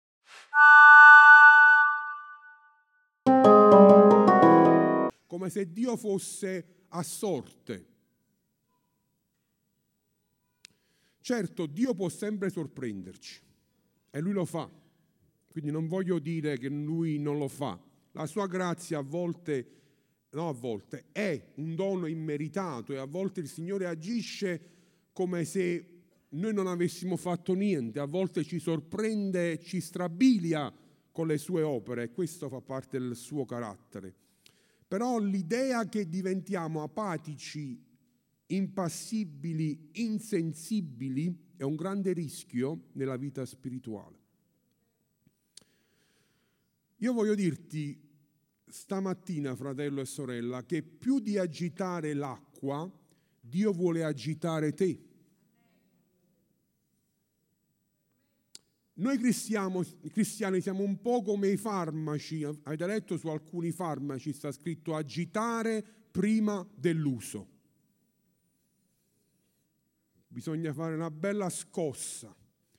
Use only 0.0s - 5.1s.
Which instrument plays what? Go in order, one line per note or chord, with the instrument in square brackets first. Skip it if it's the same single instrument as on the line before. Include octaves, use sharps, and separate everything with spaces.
[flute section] A5 D6 F#6
[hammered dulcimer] C4
G#3
G3
G#3
A#4
F#4
E3
D#5